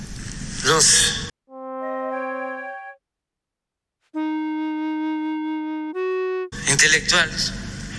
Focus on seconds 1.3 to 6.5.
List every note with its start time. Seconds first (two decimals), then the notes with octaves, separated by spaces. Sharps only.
1.50 C4
1.81 D#5
2.09 C#5 G5
4.14 D#4
5.94 F#4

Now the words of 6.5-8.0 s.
intelectuales,